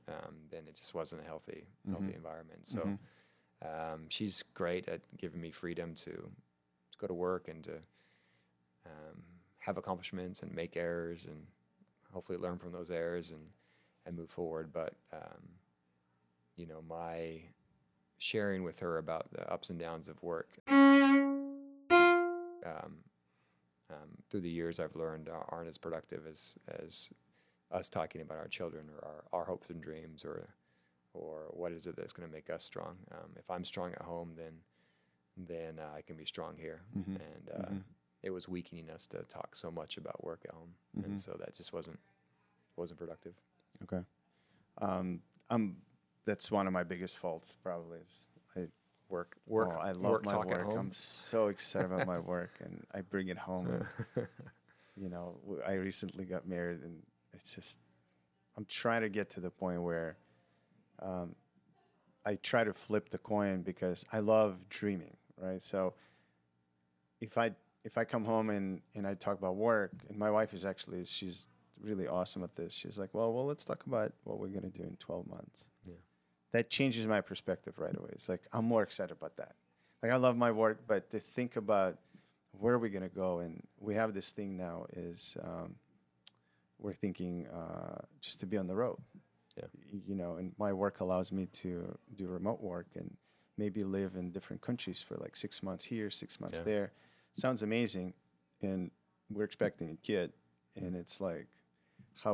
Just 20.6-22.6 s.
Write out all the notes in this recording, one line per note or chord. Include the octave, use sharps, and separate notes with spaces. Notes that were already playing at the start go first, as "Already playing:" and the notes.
C#4
F4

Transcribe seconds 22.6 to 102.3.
um, um, through the years, I've learned are- aren't as productive as as us talking about our children or our, our hopes and dreams or or what is it that's going to make us strong. Um, if I'm strong at home, then then uh, I can be strong here. And uh, it was weakening us to talk so much about work at home, and so that just wasn't wasn't productive. Okay. Um, I'm. That's one of my biggest faults, probably. Is I work work oh, I love work my work. I'm so excited about my work, and I bring it home. And, you know, I recently got married, and it's just I'm trying to get to the point where um, I try to flip the coin because I love dreaming, right? So if I if I come home and and I talk about work, and my wife is actually she's really awesome at this. She's like, well, well, let's talk about what we're gonna do in 12 months yeah. that changes my perspective right away. It's like I'm more excited about that. Like I love my work, but to think about where are we gonna go, and we have this thing now is um, we're thinking uh, just to be on the road. Yeah. You know, and my work allows me to do remote work and maybe live in different countries for like six months here, six months Yeah. there. Sounds amazing, and we're expecting a kid, and it's like, how